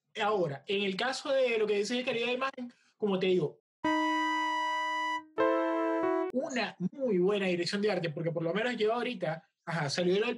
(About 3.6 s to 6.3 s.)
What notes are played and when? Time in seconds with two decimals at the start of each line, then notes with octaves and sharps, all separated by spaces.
3.84 D#4 B5
5.38 E4 A4 C5
6.03 F#4